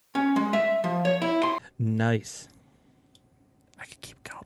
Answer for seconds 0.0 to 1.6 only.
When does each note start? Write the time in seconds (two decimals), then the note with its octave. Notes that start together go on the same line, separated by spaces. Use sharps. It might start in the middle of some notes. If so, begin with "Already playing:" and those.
0.15 C#4
0.36 G#3
0.53 E5
0.84 F3
1.05 C#5
1.22 E4
1.43 C6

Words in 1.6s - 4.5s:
Nice. I could keep going.